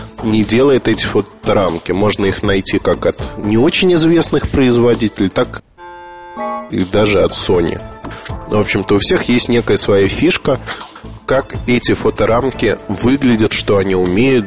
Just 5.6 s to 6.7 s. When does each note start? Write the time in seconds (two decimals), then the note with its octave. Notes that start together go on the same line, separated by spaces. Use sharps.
5.78 F3
6.37 A#3 G#4 D#5 C#6 B6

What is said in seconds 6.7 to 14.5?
и даже от Sony. В общем-то, у всех есть некая своя фишка, как эти фоторамки выглядят, что они умеют